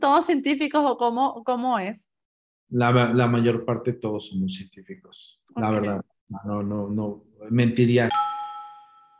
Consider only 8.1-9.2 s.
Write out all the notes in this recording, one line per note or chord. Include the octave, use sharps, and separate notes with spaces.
G#5 E6